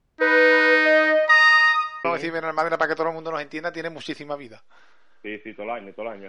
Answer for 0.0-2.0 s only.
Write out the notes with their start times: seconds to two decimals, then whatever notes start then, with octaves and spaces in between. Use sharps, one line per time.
0.21 D#4 B4
0.85 D#5
1.29 A#5 D#6